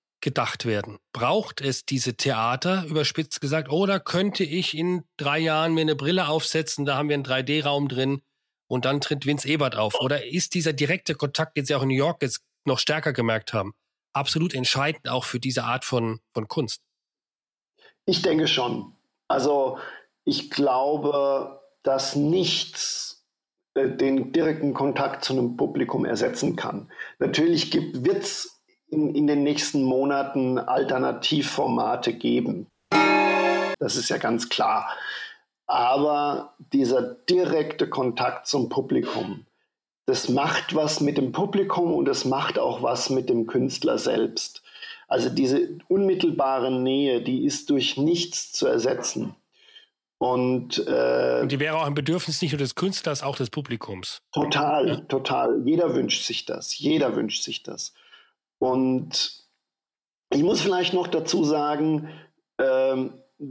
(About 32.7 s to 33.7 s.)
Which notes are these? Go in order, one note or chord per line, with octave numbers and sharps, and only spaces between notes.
G3 D#4 F4 C#5 G#5 A5